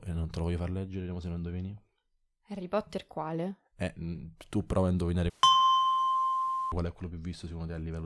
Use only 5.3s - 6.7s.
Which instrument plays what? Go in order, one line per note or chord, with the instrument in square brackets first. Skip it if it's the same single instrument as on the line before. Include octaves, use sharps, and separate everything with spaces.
[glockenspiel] C6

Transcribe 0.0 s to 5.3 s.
e non te lo voglio far leggere, vediamo se lo indovini. Harry Potter quale? Eh, mm, tu prova a indovinare